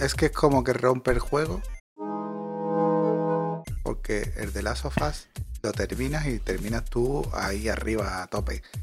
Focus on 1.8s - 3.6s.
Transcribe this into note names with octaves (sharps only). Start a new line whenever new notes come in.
E3 G#3 D#4 G#4
G#4
A4
B4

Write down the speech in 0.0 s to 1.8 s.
es que es como que rompe el juego,